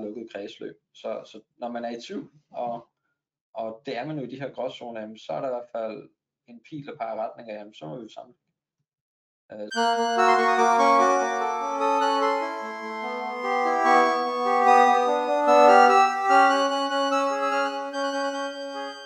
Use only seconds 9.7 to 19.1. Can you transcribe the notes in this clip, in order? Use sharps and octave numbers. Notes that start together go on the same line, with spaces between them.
G6
A#3 F#6
A#3 F#6
F#4 E6
C6
A#3 C#6
D#6
A#3 D6
C#4 C#6
F#4 D6
A#3
A4
C#4
A4 D#6
C#4 F#6
A4 C6
E4
A3
A3
B3
B3
G4
E4
B3 C#6
B3
B3
G4
B3 D#6
B3
D4
D4
B3 E6
G4 F6
G4 E6
G4
C#4 F6
C#4 F#6
C#4 F#6
C#4 F#6
C#4 E6
G#4
E6
C#4 F6
F#6
C#4
C#4 G6
F#6
C#4 G6
F#6
C#4 G6
C#4
G#4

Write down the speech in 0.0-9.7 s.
lukket kredsløb. Så, så når man er i tvivl, og, og det er man jo i de her gråzoner, jamen, så er der i hvert fald en pil, der peger retning af, jamen, så må vi jo sammen. Øh,